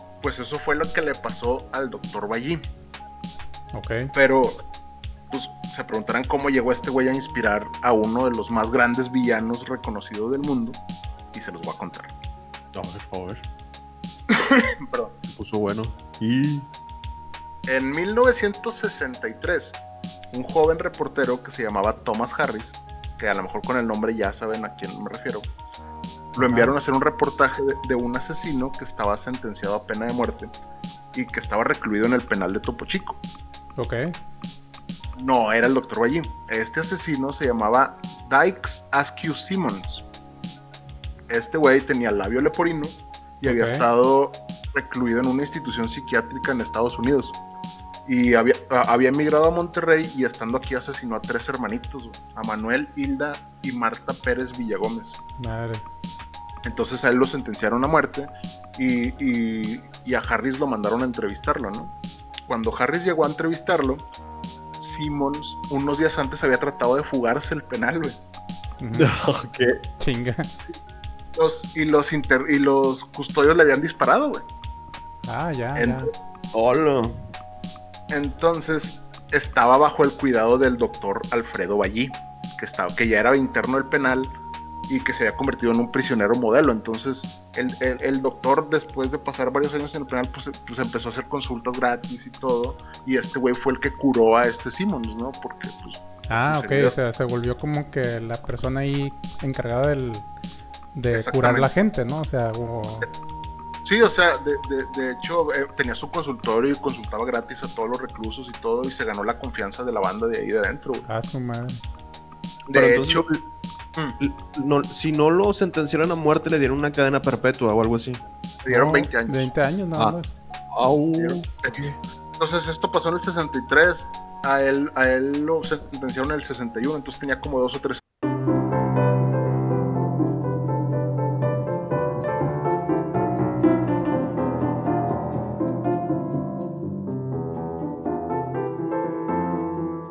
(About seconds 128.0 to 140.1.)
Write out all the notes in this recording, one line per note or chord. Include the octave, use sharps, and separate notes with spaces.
C3 D4
C2 C4 E4
C2 A4 C5
C3 B4 D5
E3
A4 C5
C2
F2 G4 B4
F1 F4 A4
D3 E4 G4
F1 G4 B4
F1 A4 C5
F1 B4 D5
D3 A4 C5
E1 B4 D5
F3 A4 C5
D2 B4 D5
E1
D5
A4 C5
D2
F3 F4 A4
F3 E4 G4
B1 F4 A4
B1
B1 C4 E4
F3 D4
D4
E1 C4
E2 C4
E1 D4
E2 D4 F4
E1
E1
F3 C4 E4
F3 D4 F4
G1 C4 E4
G1
F3
G2
C3
E2
E2
E2 D4
E2 D4 F4
C3 F4 A4
E3 G4 B4
E3
A4 C5
E3
F2 A4 C5
E3
E3